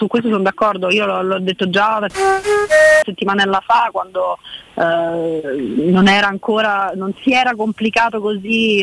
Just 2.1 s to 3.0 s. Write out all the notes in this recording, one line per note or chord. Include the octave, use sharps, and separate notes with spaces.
G4
G#4
D#5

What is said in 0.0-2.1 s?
su questo sono d'accordo, io l'ho, l'ho detto già una